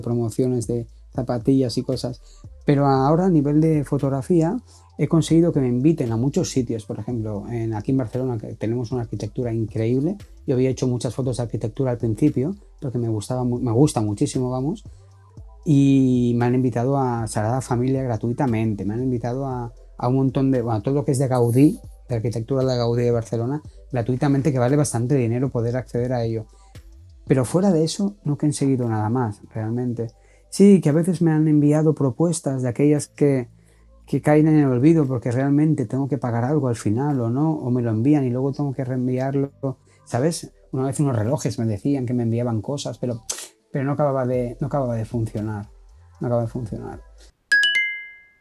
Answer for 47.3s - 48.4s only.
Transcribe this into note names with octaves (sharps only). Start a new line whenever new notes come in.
G#6
F#7
C7